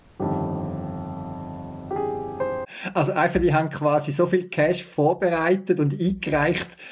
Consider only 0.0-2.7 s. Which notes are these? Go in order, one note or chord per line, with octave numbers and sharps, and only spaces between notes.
G1 F2 D#3 G4
G4
G#4
C5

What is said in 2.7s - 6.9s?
Also einfach, die haben quasi so viel Cash vorbereitet und eingereicht,